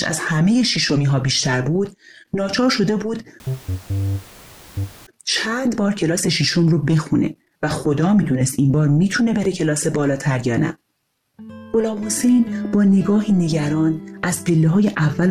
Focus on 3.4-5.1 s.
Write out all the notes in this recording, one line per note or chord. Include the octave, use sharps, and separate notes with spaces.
C3
F#2
G2
G2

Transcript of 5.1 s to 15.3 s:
چند بار کلاس شیشم رو بخونه و خدا می‌دونست این بار می‌تونه بره کلاس بالاتر یا نه. غلام حسین با نگاهی نگران از پله های اول